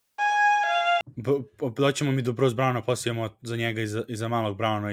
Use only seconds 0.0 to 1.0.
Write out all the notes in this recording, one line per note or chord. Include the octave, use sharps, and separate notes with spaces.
G#5
F5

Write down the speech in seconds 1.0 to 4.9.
Doćemo mi do Bruce Browna, poslije imamo za njega i za, i za malog Browna